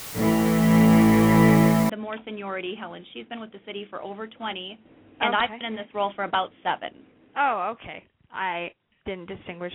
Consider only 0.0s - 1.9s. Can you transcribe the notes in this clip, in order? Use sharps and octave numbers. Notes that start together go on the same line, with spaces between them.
A1 A2 E3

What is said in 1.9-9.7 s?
the more seniority. Helen, she's been with the city for over 20, and okay. I've been in this role for about seven. Oh, okay. I didn't distinguish